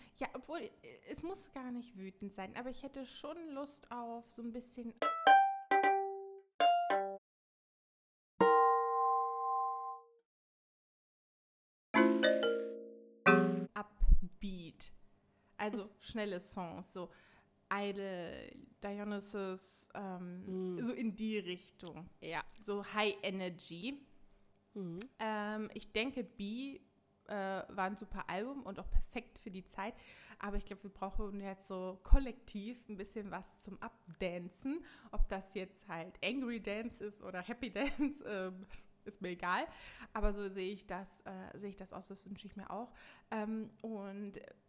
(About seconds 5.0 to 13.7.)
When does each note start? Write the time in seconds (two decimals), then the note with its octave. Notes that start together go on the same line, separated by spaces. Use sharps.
5.02 E5
5.27 G5
5.71 G4
5.83 G4
6.60 F5
6.90 G3
8.41 A#4 G5 C6
11.94 A3 C#4 E4 F4 C5
12.23 C5 D5 D#5
12.43 A#4
13.26 F3 G3 B3 G4 G#4 C#5